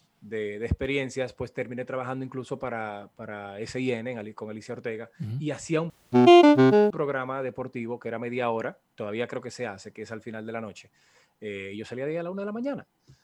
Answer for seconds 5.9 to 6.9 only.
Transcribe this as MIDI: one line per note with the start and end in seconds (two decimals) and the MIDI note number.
6.14 6.24 47
6.27 6.43 65
6.43 6.52 62
6.57 6.71 48
6.72 6.87 56